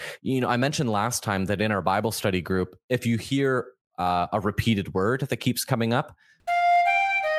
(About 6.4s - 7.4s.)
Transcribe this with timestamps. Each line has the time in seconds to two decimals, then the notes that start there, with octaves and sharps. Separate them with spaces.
6.47 F5
6.86 G5
7.23 D#5